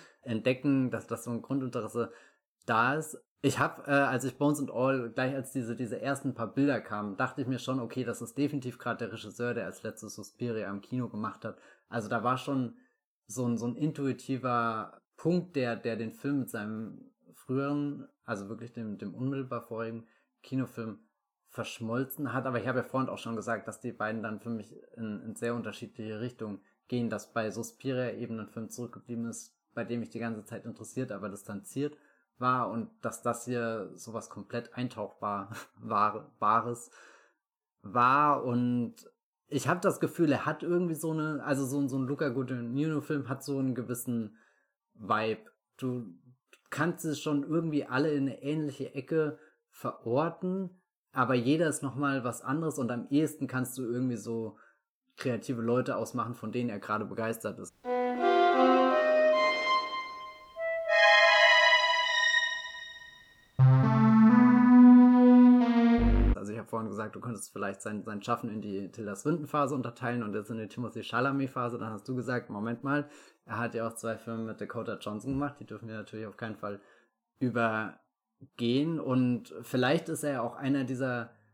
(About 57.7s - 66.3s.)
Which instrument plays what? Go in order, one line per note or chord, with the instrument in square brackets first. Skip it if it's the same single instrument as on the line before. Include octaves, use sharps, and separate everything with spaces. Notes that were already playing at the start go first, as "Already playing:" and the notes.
[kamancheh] B3
F4 G4
C4 F#4
D#5
C6
[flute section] E5
[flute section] D#5 E5 [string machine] G#5 C6
[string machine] B5
A#6
[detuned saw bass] C3
A3
B3
A#3
G1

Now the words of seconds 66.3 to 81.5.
Also ich habe vorhin gesagt, du könntest vielleicht sein, sein Schaffen in die Tilda Swinton-Phase unterteilen und jetzt in die Timothy Chalamet-Phase. Dann hast du gesagt, Moment mal, er hat ja auch zwei Filme mit Dakota Johnson gemacht, die dürfen wir natürlich auf keinen Fall übergehen und vielleicht ist er ja auch einer dieser